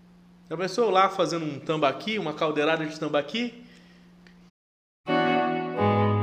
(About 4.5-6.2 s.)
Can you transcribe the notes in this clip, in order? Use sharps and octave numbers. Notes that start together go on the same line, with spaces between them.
E3 B3 D4 F#4 C#5
G#2 G#3 B3